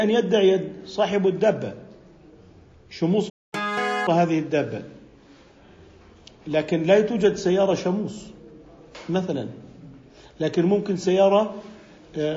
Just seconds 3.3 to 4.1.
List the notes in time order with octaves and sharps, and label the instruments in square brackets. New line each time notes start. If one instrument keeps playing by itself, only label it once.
[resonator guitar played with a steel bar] G#3 [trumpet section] G#4
[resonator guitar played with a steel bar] B3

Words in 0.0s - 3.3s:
أن يدعي صاحب الدابة شموس